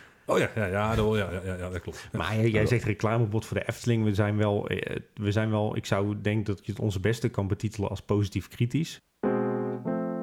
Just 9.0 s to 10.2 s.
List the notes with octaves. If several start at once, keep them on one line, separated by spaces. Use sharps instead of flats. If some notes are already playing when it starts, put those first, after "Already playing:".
B2 G#3 C4
F3 A3 C4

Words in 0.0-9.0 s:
Oh ja, ja, ja, dat, ja, ja, ja, dat klopt. Maar jij, zegt reclamebord voor de Efteling. We zijn wel, eh, we zijn wel, ik zou denken dat je het onze beste kan betitelen als positief kritisch.